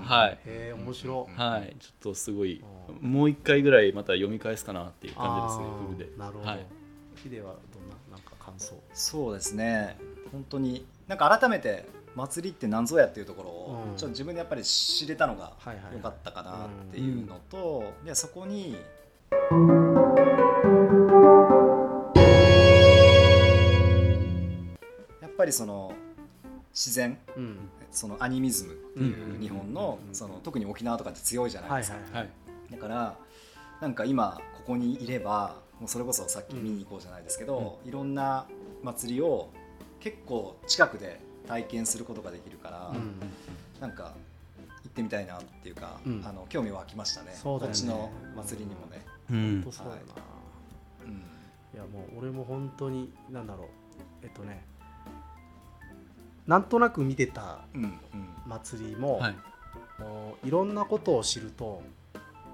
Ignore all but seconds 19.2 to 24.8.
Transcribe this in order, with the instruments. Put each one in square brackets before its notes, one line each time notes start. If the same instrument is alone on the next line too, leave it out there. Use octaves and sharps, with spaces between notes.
[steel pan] C#5
E3
C#4
C4
C#5
B4
G3
G3
G4
D4
C4
[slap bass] F2 G#2 C#3 [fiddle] B4 C#5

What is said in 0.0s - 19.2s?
はい。えー、面白い。はい。ちょっとすごいうんもう一回ぐらいまた読み返すかなっていう感じですねフルで。なるほど、はい。ヒデはどんななんか感想？そうですね。本当になんか改めて祭りって何ぞやっていうところをちょっと自分でやっぱり知れたのが良かったかなっていうのと、でそこに